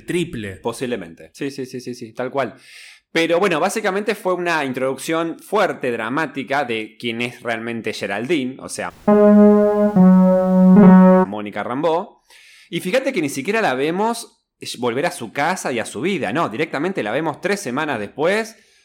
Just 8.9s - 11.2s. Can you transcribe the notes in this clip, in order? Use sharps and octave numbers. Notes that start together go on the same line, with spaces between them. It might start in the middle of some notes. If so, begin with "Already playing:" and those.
G#3
F#3
G#3
F#3